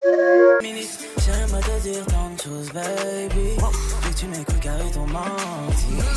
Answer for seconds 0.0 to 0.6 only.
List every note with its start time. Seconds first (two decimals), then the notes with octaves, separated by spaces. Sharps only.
0.03 F4 C#5
0.11 D#5
0.18 F4 C#5
0.36 A#4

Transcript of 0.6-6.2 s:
minute. J'aimerais te dire tant de choses, baby. Mais tu m'écoutes car ils t'ont menti.